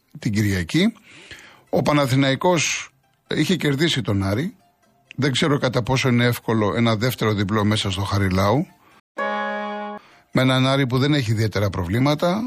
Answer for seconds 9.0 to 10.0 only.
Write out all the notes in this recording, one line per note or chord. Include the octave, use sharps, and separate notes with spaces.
G#3 C#5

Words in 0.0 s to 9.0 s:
την Κυριακή. Ο Παναθηναϊκός είχε κερδίσει τον Άρη. Δεν ξέρω κατά πόσο είναι εύκολο ένα δεύτερο διπλό μέσα στο Χαριλάου.